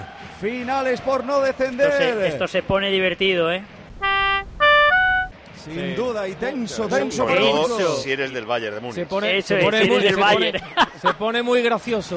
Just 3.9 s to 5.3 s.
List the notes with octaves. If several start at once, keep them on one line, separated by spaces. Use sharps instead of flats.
G4
D5
F#5